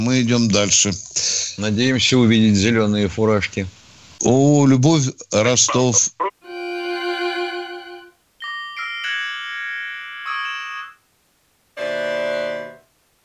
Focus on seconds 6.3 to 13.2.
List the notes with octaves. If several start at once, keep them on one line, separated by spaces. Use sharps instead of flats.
F4 G5 F#6
D6 A#6 G7
E6 F6 A#6 C7 D7
F#6 G#6 A#6 C#7 E7 F#7
C#6 D#6 E6 G#6 D7
E7
D#2 B2 B4 C5 D5 E5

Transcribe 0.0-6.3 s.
Мы идем дальше. Надеемся увидеть зеленые фуражки. О, Любовь Ростов